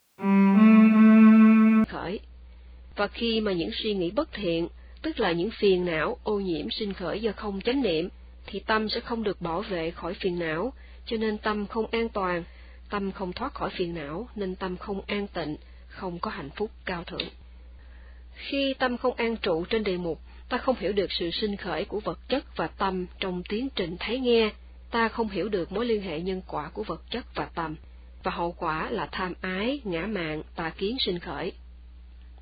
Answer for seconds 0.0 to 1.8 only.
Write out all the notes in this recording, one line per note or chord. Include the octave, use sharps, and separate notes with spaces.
G3
A3
A3